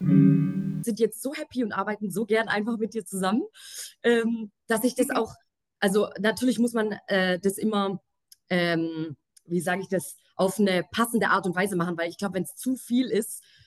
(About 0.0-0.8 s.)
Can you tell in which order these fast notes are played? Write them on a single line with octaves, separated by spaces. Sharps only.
F#3 D3 D#3 C#4 G3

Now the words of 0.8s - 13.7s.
sind jetzt so happy und arbeiten so gern einfach mit dir zusammen, ähm, dass ich das mhm. auch, also natürlich muss man äh, das immer, ähm, wie sage ich das, auf eine passende Art und Weise machen, weil ich glaube, wenn es zu viel ist,